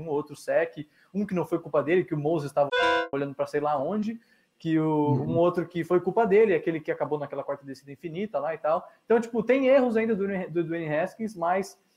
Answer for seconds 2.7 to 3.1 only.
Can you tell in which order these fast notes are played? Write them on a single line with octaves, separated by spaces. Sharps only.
B4 C5 F5 E4